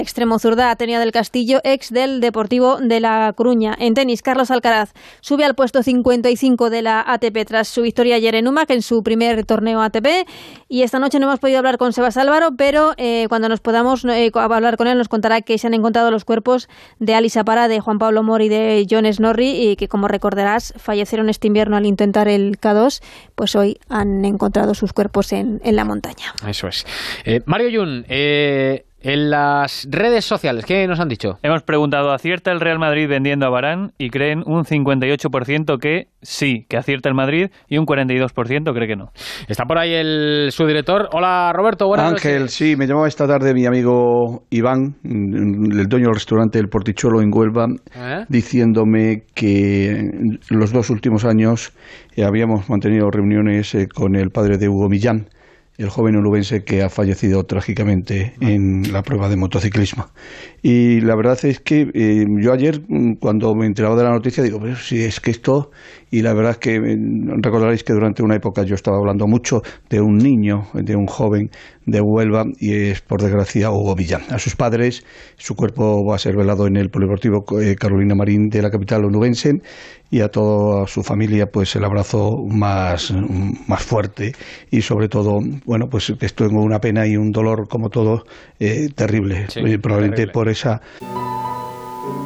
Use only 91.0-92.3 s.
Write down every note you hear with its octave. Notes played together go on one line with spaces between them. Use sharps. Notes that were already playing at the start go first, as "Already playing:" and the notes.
Already playing: B2 G3 A5
B5
B5
C#3 G3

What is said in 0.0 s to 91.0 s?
extremo zurda Atenia del Castillo, ex del Deportivo de La Coruña. En tenis, Carlos Alcaraz sube al puesto 55 de la ATP tras su victoria ayer en UMAC en su primer torneo ATP. Y esta noche no hemos podido hablar con Sebas Álvaro, pero eh, cuando nos podamos eh, hablar con él nos contará que se han encontrado los cuerpos de Alisa De Juan Pablo Mori y de John Snorri, y que como recordarás fallecieron este invierno al intentar el K2, pues hoy han encontrado sus cuerpos en, en la montaña. Eso es. Eh, Mario Yun, eh, en las redes sociales, ¿qué nos han dicho? Hemos preguntado, ¿acierta el Real Madrid vendiendo a Barán? Y creen un 58% que sí, que acierta el Madrid, y un 42% cree que no. Está por ahí el subdirector. Hola Roberto, buenas Ángel, noches. sí, me llamaba esta tarde mi amigo Iván, mm, el dueño del restaurante El Portichuelo en Huelva, ¿Eh? diciéndome que los dos últimos años eh, habíamos mantenido reuniones eh, con el padre de Hugo Millán, el joven ulubense que ha fallecido trágicamente en la prueba de motociclismo. Y la verdad es que eh, yo ayer, mm, cuando me enteraba de la noticia, digo, pero si es que esto y la verdad es que mm, recordaréis que durante una época yo estaba hablando mucho de un niño, de un joven de Huelva y es por desgracia Hugo Villán. A sus padres su cuerpo va a ser velado en el Polideportivo eh, Carolina Marín de la capital onubense y a toda su familia pues el abrazo más, más fuerte y sobre todo, bueno, pues esto tengo una pena y un dolor como todo eh, terrible, Eh, probablemente por esa